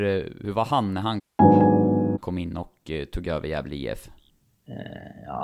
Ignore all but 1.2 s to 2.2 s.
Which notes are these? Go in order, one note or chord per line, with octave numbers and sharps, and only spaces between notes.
G#2 D#3 F#3 B3 D4 G#5
G#5